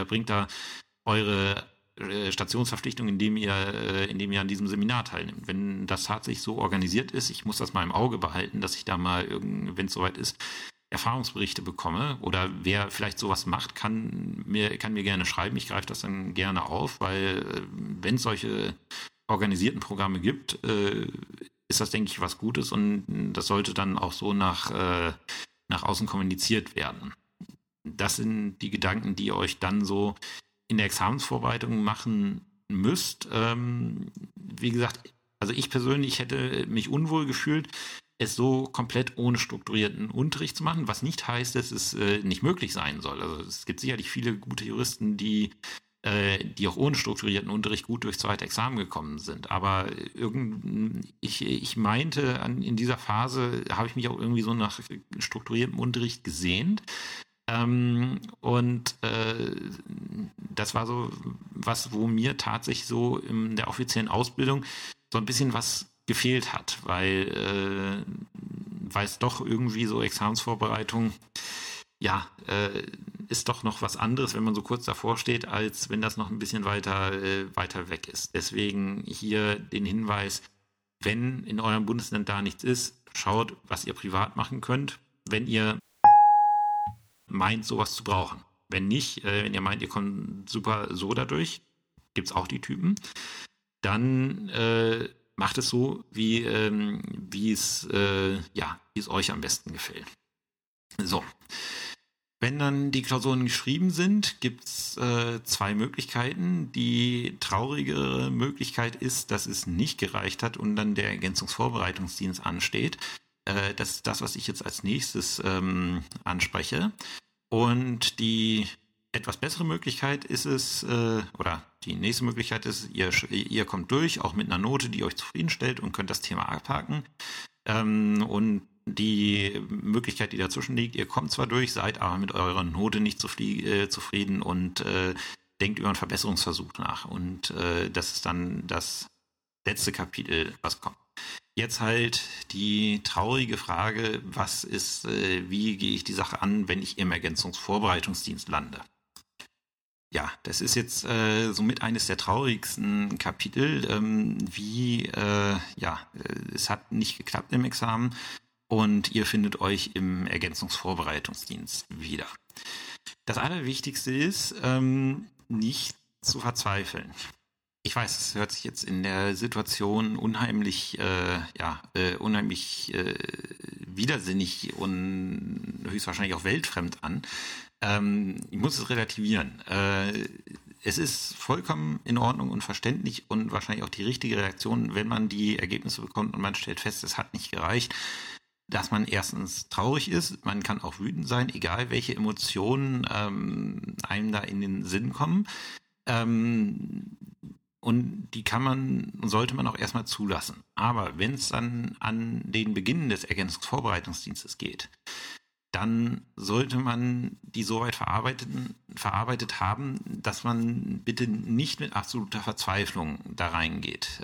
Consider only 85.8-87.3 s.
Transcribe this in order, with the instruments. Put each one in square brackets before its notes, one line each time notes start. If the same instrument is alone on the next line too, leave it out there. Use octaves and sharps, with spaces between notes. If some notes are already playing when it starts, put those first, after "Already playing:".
[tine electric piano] G#5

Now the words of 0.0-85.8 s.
bringt da eure Stationsverpflichtung, indem ihr, äh, indem ihr an diesem Seminar teilnimmt. Wenn das tatsächlich so organisiert ist, ich muss das mal im Auge behalten, dass ich da mal, wenn es soweit ist, Erfahrungsberichte bekomme oder wer vielleicht sowas macht, kann mir, kann mir gerne schreiben. Ich greife das dann gerne auf, weil wenn es solche organisierten Programme gibt, äh, ist das, denke ich, was Gutes und das sollte dann auch so nach, äh, nach außen kommuniziert werden. Das sind die Gedanken, die euch dann so in der Examensvorbereitung machen müsst. Ähm, wie gesagt, also ich persönlich hätte mich unwohl gefühlt, es so komplett ohne strukturierten Unterricht zu machen, was nicht heißt, dass es äh, nicht möglich sein soll. Also es gibt sicherlich viele gute Juristen, die äh, die auch ohne strukturierten Unterricht gut durch zweite Examen gekommen sind. Aber irgend, ich, ich meinte, an, in dieser Phase habe ich mich auch irgendwie so nach strukturiertem Unterricht gesehnt. Ähm, und äh, das war so was, wo mir tatsächlich so in der offiziellen Ausbildung so ein bisschen was gefehlt hat, weil, äh, weil es doch irgendwie so Examensvorbereitung ja, äh, ist doch noch was anderes, wenn man so kurz davor steht, als wenn das noch ein bisschen weiter, äh, weiter weg ist. Deswegen hier den Hinweis, wenn in eurem Bundesland da nichts ist, schaut, was ihr privat machen könnt, wenn ihr